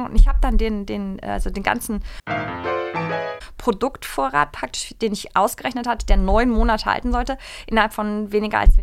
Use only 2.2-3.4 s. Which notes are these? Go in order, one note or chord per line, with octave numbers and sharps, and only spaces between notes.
A#1 G#2 D#3 E5 F5
F2
F4 A4 C5 D5 F#5
G#1 E3 A5 D7
G#4 B4 C#5 D#5 E5 G#5